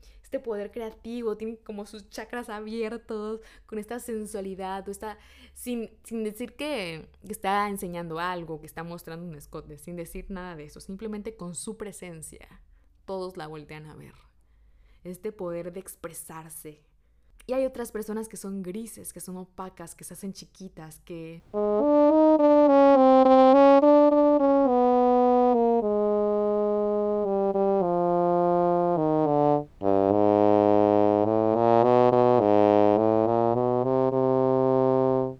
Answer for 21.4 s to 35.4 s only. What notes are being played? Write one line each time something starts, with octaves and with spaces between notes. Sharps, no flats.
G#3
D4
D#4
D4
C#4
C4
C4
C#4
D4
D4
C#4
B3
A#3
G#3
G3
G3
F3
D#3
D3
G2
G#2
A2
A#2
B2
B2
G#2
A2
A#2
B2
C3
C3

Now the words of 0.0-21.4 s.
este poder creativo, tiene como sus chakras abiertos, con esta sensualidad, o está, sin, sin decir que, está enseñando algo, que está mostrando un escote, sin decir nada de eso, simplemente con su presencia, todos la voltean a ver. Este poder de expresarse. Y hay otras personas que son grises, que son opacas, que se hacen chiquitas, que